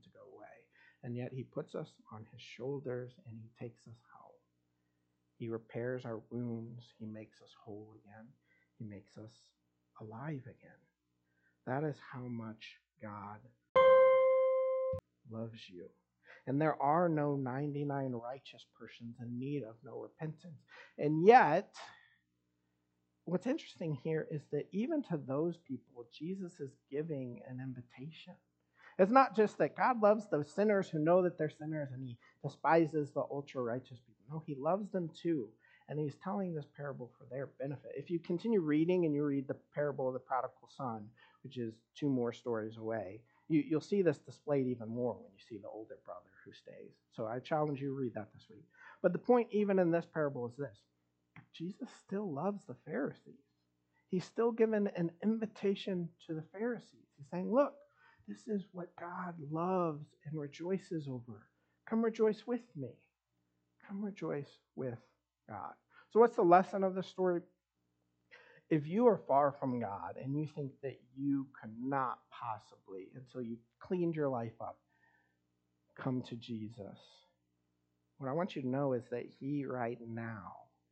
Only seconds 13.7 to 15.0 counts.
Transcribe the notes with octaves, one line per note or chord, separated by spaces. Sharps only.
C5 C6